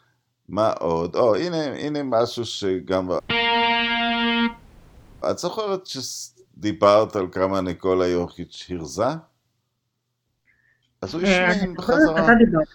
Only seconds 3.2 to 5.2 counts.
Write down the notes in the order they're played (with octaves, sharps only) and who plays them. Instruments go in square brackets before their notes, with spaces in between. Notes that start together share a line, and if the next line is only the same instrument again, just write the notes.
[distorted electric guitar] A#3 A#4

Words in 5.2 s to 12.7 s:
את זוכרת שדיברת על כמה ניקולה יוקיץ' הרזה? אז הוא אה, השמין בחזרה.